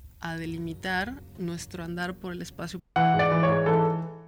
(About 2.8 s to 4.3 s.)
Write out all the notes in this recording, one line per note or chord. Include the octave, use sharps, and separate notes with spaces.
E3 F#5
G#2
D5
E3
C#5
G#2
E3 A4